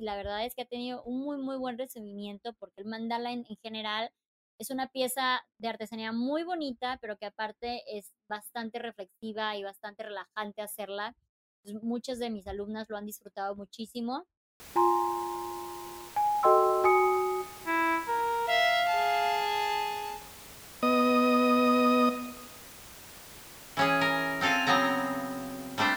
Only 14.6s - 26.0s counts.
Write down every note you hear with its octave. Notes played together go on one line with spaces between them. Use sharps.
F4 G#5 A#5 C6
G#5
F#4 A4 D#5 G5 C6 E6
F#4 G#5 D#6 C#7
E4
A#4
E5 F5
G#4 A5
B3 D#5 D#6
E3 C#4 G#4
A#4
C4 F4 A4 F5 G#5
C#3 F#3 B3 C4 A#5
G3 A3 D4 C5 E5